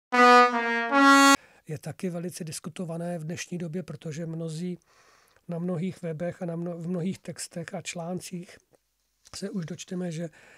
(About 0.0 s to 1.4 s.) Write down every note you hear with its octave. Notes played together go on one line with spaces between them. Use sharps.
B3
A#3
C#4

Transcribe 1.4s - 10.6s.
je taky velice diskutované v dnešní době, protože mnozí na mnohých webech a na mno, v mnohých textech a článcích se už dočteme, že